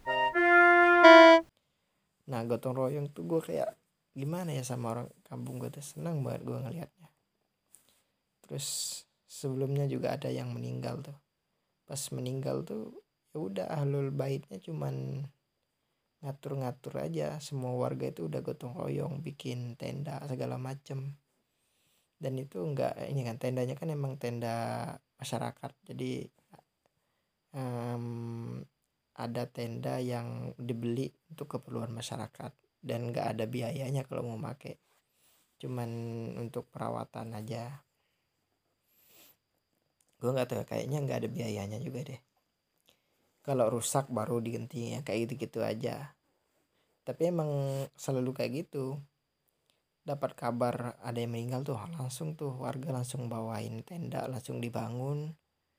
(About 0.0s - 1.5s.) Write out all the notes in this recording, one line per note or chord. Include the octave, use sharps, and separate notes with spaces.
C3 D#5 A#5
F4
E4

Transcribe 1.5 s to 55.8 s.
Nah gotong royong tuh gue kayak gimana ya sama orang kampung gue tuh? Senang banget gue ngelihatnya terus sebelumnya juga ada yang meninggal tuh. Pas meninggal tuh ya udah ahlul baitnya cuman ngatur-ngatur aja. Semua warga itu udah gotong royong bikin tenda segala macem dan itu enggak ini kan tendanya kan emang tenda masyarakat. Jadi um, ada tenda yang dibeli untuk keperluan masyarakat. Dan nggak ada biayanya kalau mau pakai cuman untuk perawatan aja. Gue nggak tahu kayaknya nggak ada biayanya juga deh. Kalau rusak baru diganti ya kayak gitu-gitu aja. Tapi emang selalu kayak gitu dapat kabar ada yang meninggal tuh langsung tuh warga langsung bawain tenda langsung dibangun.